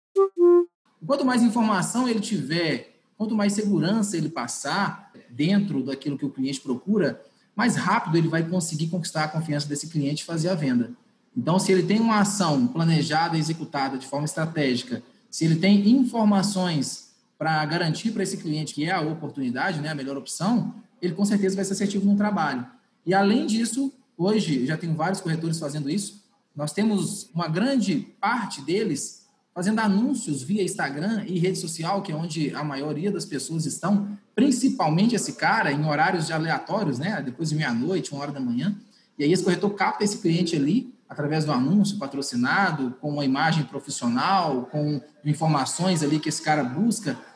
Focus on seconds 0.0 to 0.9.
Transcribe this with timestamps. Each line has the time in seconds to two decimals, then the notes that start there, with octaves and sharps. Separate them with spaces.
0.16 G4
0.38 F4